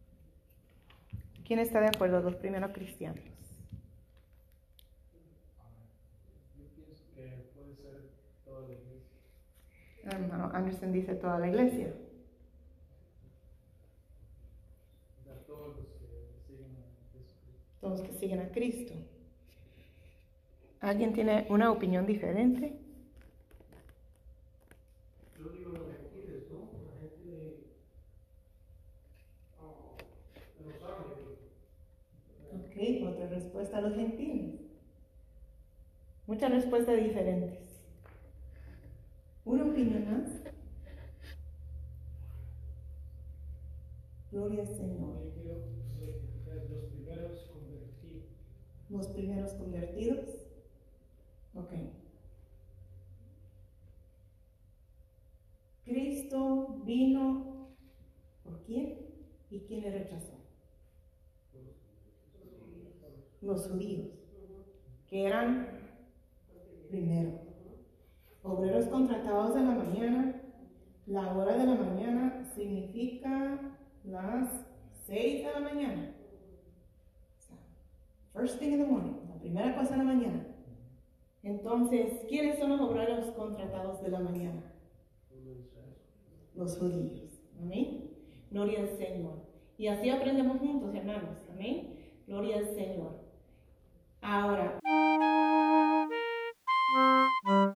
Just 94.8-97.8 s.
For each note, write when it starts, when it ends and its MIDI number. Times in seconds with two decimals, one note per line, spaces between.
94.85 96.18 63
94.85 95.15 79
95.20 96.03 80
96.09 96.49 70
96.67 97.38 84
96.91 97.24 60
97.45 97.65 55
97.45 97.64 83